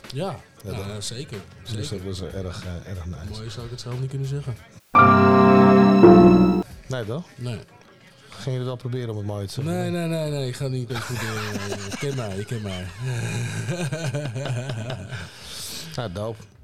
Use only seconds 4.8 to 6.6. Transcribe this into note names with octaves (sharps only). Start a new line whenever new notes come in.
G2 C3 A#3 D6 E6 F6
B1 F4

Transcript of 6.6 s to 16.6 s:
Nee, toch? Nee. Ging je het wel proberen om het mooi te zeggen? Nee, nee, nee, nee. Ik ga niet eens proberen. Je kent mij, je kent mij. Ja, dope.